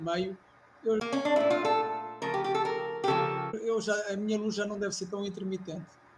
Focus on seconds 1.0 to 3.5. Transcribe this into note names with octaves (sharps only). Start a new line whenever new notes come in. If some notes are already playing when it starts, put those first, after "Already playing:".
A#3
C#4
D4
A#2 A3 E4
F4
A4
C#3 F3 A3 A#4
G4
G4
A4
A#4
G4
C#3 F3 A#3 A4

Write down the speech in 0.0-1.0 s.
meio, eu,